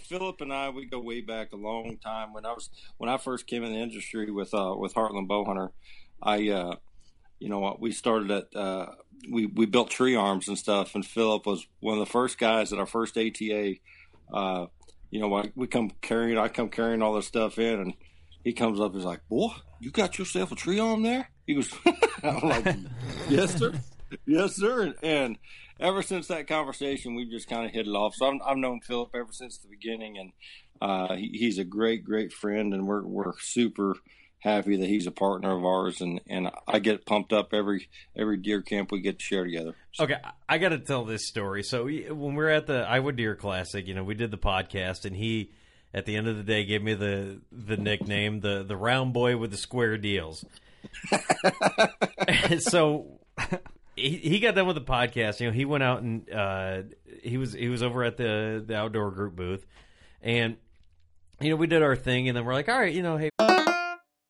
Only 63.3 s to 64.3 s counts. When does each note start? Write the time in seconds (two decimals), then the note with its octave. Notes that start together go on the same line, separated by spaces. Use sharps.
63.39 A3
63.49 F#4
63.58 D#4
63.67 F4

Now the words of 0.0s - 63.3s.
Philip and I we go way back a long time. When I was when I first came in the industry with uh, with Heartland Bowhunter, I uh, you know what we started at uh, we we built tree arms and stuff, and Philip was one of the first guys at our first ATA. Uh, you know, I, we come carrying I come carrying all this stuff in, and he comes up. And he's like, "Boy, you got yourself a tree arm there?" He was, I'm like, "Yes, sir." Yes, sir. And, and ever since that conversation, we've just kind of hit it off. So I've, I've known Philip ever since the beginning, and uh, he, he's a great, great friend, and we're we're super happy that he's a partner of ours. And, and I get pumped up every every deer camp we get to share together. Okay, I- I got to tell this story. So we- when we were at the Iowa Deer Classic, you know, we did the podcast, and he, at the end of the day, gave me the the nickname the the round boy with the square deals. So he, he got done with the podcast. You know, he went out and uh, he was he was over at the the outdoor group booth, and you know we did our thing, and then we're like, all right, you know, hey,